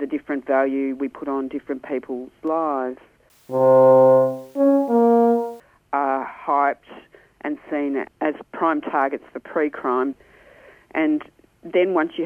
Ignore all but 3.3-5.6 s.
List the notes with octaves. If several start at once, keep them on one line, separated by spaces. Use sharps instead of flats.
C3
C#4
A#3